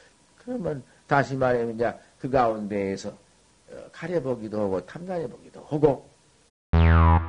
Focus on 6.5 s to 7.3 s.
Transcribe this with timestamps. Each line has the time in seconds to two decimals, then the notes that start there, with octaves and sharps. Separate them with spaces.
6.73 E2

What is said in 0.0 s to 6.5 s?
그러면 다시 말하면 이제 그 가운데에서 어, 가려보기도 하고 탐관해보기도 하고